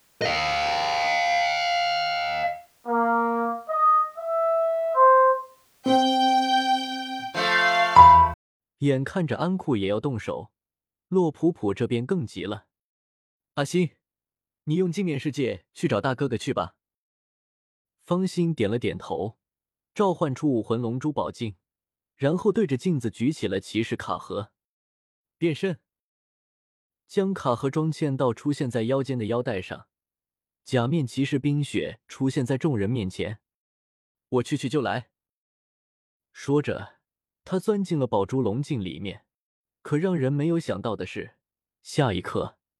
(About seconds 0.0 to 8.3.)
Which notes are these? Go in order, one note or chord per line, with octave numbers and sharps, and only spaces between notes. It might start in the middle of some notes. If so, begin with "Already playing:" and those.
D#5 F5
A#3
D#5
E5
C5
C4 G5
F3 A3 F5
E2 B5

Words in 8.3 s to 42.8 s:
眼看着安库也要动手，洛普普这边更急了。阿星，你用镜面世界去找大哥哥去吧。方心点了点头。召唤出武魂龙珠宝镜，然后对着镜子举起了骑士卡盒，变身。将卡和装嵌道出现在腰间的腰带上，假面骑士冰雪出现在众人面前。我去去就来。说着，他钻进了宝珠龙镜里面。可让人没有想到的是，下一刻